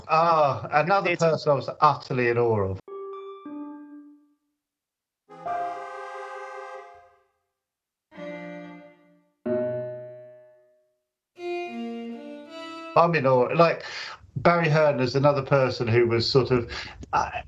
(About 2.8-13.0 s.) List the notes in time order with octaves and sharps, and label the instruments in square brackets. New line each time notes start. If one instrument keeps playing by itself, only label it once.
[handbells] G4
D6
D4
[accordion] E3 C4 G#4
[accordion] G4 G#4 C5 [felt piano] F5 D6
[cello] F3 D4
[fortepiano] B2
[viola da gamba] F4
A#3
D4
E4